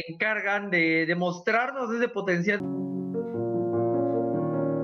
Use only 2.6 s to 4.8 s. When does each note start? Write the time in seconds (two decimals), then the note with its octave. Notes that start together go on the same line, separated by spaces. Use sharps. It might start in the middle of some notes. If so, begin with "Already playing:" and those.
Already playing: C#3 F#3
2.74 F#3
2.94 F#3
3.14 A#3
3.34 A#2
3.54 F3
3.73 A#2
3.93 C#4
4.13 A#3
4.34 D#3
4.53 C#4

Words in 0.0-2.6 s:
encargan de, mostrarnos ese potencial